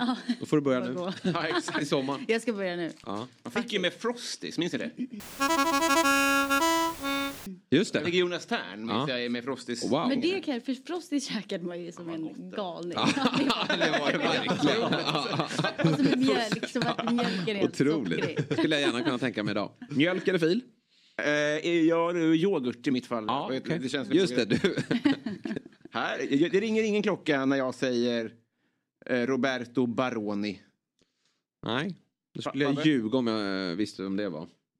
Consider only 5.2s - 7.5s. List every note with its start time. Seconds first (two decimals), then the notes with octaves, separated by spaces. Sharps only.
5.40 C#4
5.49 E4
5.57 C#4
5.64 E4
5.71 C#4
5.80 E4
5.88 C#4
5.95 E4
6.03 C#4
6.50 C#4
6.60 E4
7.00 C#4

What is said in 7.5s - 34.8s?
Just Jag fick det. Jonas Tern, minns Ja. jag, med Frosties. Wow. Men det kan jag, för Frosties käkade man ju som en galning. det var det verkligen. Och så med mjölk, så var mjölken helt Otroligt. Det skulle jag gärna kunna tänka mig idag. Mjölk eller fil? Eh, ja, det är yoghurt i mitt fall. Ja, okej. det känns Just det, du. Här, det ringer ingen klocka när jag säger eh, Roberto Baroni. Nej. Då skulle jag ljuga om jag eh, visste vem det var.